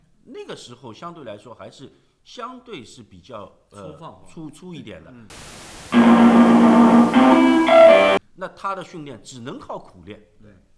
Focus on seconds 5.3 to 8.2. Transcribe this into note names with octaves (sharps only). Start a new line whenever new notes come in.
B1 A#2
B2 C4
E4
E5 F5
G2 D5